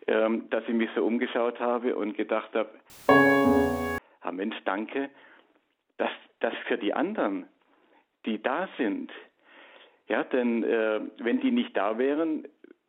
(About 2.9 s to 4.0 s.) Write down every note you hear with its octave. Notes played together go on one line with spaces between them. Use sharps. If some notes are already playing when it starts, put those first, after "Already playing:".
C#3 C#5
E2